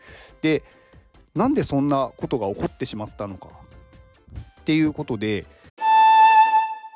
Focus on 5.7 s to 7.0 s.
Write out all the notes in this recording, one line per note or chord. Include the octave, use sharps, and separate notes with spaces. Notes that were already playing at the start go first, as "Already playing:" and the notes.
A5